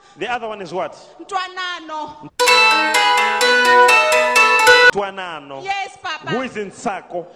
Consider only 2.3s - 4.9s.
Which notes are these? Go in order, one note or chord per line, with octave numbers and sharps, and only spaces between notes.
B4
A3 A4
D#4
G#4 B4
A3
B3 B4
F#4
A4 D#5
B3
A4 C#5
A4
B4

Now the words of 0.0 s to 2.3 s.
The other one is what? Ntwanano.